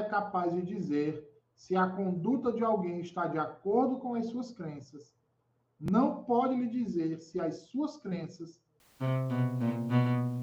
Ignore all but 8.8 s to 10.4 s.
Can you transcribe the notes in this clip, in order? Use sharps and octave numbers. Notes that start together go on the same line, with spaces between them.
C3
B2
A#2
B2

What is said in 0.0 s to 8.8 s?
capaz de dizer se a conduta de alguém está de acordo com as suas crenças. Não pode lhe dizer se as suas crenças